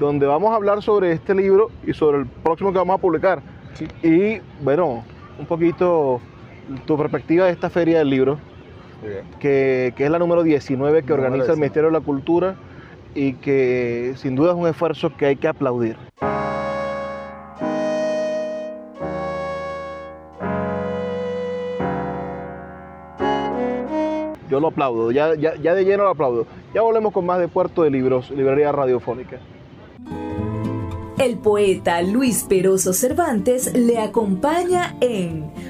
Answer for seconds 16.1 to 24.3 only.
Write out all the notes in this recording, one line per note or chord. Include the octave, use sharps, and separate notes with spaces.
D#2 C#3 G#3 C#4 G#4 C#5
D#3 G#3 B3 D#5
D#2 D#3 F#3 C#5
F#2 C#3 G#3 B4
D#2 C#3 F#3
C#2 C#3 G#3 C#4 F#4 G#4
B3
D#4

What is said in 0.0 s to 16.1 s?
Donde vamos a hablar sobre este libro y sobre el próximo que vamos a publicar. Sí. Y bueno, un poquito tu perspectiva de esta feria del libro que, es la número 19 que organiza el Ministerio de la Cultura y que sin duda es un esfuerzo que hay que aplaudir.